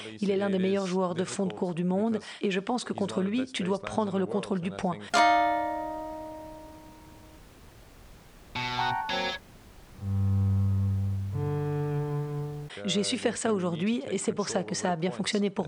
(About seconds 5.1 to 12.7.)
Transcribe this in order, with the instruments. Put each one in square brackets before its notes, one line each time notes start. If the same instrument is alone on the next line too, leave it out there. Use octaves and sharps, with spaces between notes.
[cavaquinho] D#4 E4 D5 F5
[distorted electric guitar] B2 [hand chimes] A5
[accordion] F#5 G5 A#5 [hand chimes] A5 C#6 F#6
[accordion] F#3 A#3 C4 [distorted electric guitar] C#5 A#5 [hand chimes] G#6
[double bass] G2
D3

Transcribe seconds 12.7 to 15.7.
J'ai su faire ça aujourd'hui, et c'est pour ça que ça a bien fonctionné pour